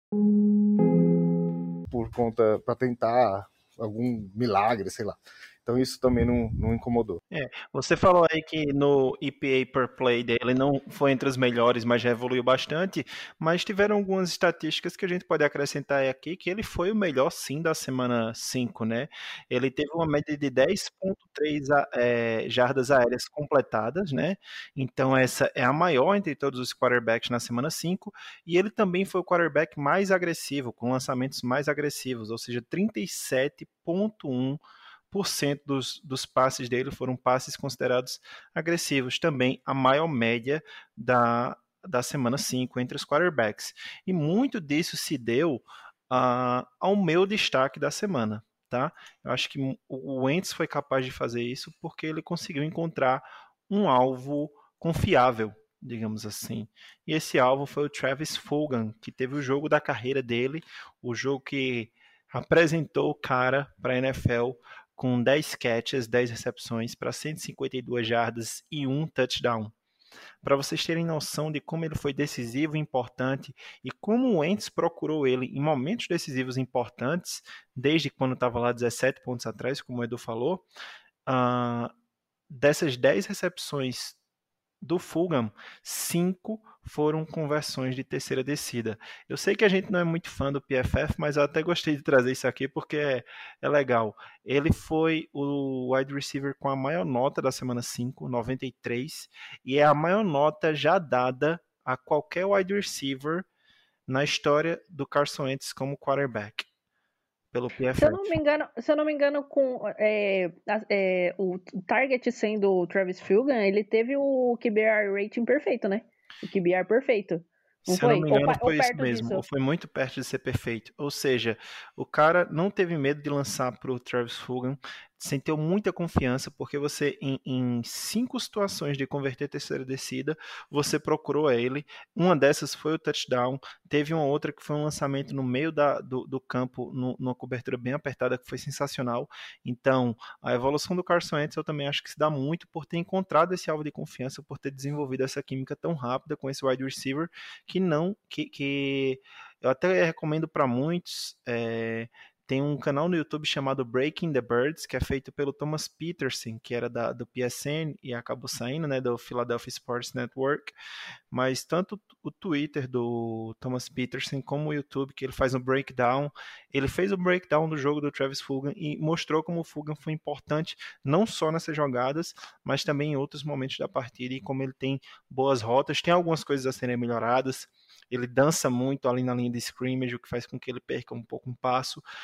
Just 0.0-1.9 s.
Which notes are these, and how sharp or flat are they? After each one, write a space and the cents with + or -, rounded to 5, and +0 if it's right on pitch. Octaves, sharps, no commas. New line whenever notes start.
G#3 +0 G#4 +0
F3 -35 C4 -40 G#4 +0